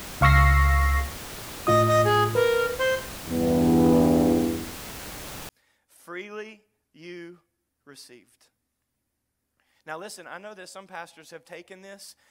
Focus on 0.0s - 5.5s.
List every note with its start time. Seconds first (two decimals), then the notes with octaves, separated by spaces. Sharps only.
0.21 C#2 F5 C#6 E6 A#6 C7
1.67 A2 F4 D#5 D#6
1.87 D#5
2.05 G#4
2.35 A#4 B4
2.79 C5
3.29 E2 G2 B3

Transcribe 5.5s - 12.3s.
freely you received. Now, listen, I know that some pastors have taken this